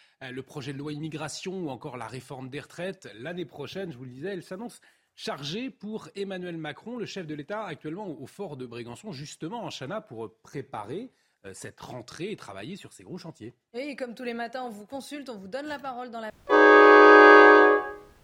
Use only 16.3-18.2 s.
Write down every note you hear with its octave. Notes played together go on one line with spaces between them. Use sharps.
D#4 F#4 G#4 B4 C#5 D5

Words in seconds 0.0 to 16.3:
euh, le projet de loi immigration ou encore la réforme des retraites. L'année prochaine, je vous le disais, elle s'annonce chargée pour Emmanuel Macron, le chef de l'État actuellement au fort de Brégançon, justement en Chana, pour préparer euh, cette rentrée et travailler sur ces gros chantiers. Et comme tous les matins, on vous consulte, on vous donne la parole dans la